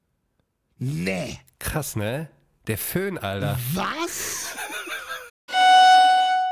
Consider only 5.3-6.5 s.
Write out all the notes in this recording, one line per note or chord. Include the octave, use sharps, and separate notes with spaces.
F#5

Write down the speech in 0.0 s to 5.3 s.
Nee. Krass, ne? Der Föhn, Alter. Was?